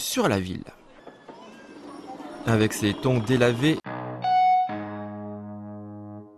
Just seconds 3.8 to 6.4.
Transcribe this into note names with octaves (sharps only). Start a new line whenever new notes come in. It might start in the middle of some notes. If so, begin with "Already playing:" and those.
B1
F#5
G#2